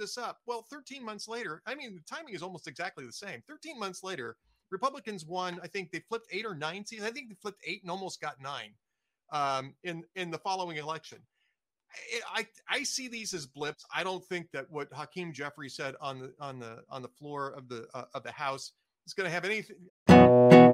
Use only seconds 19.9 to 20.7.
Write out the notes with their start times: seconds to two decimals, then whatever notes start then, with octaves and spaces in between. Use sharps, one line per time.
20.09 F#2 B2 E3 B3 F#4
20.51 E3 B3 F#4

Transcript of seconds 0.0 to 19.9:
this up well 13 months later i mean the timing is almost exactly the same 13 months later republicans won i think they flipped eight or nine seats i think they flipped eight and almost got nine um, in in the following election I, I see these as blips. I don't think that what Hakeem Jeffrey said on the on the on the floor of the uh, of the House is going to have anything.